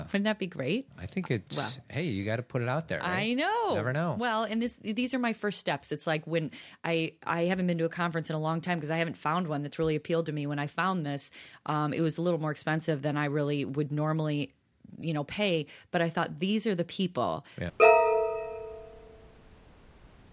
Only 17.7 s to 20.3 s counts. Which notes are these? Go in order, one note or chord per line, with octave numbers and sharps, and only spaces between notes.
A4 A#4 E5 F5 A#5